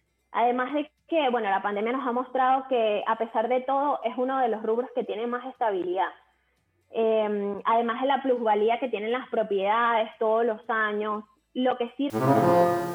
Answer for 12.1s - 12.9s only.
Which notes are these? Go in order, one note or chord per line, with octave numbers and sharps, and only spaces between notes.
A2
C3
C#3
A2
F3